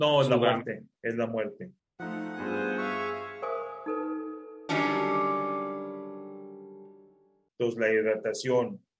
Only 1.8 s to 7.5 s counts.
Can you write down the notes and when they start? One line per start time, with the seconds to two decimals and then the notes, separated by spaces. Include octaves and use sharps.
2.00 F3 A3 D#4 F4 F#5
2.38 G2 B3 F4 G#4 C5
2.78 E5 F5 C#6
3.42 A#4 C5 E5 G#5 D6 D#6
3.86 D#4 A4 B4
4.69 D3 D#3 F#3 G3 C#4 D4